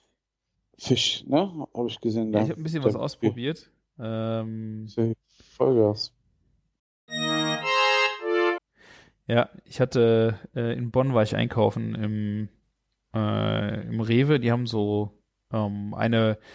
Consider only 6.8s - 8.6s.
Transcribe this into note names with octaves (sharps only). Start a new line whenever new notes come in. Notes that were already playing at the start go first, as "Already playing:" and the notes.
D#3 A#3 D#5 A#6
G#4 C5 A#5 C6 E6
F4 A4 D5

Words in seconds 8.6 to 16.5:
Ja, ich hatte äh, in Bonn war ich einkaufen im äh, im Rewe. Die haben so ähm, eine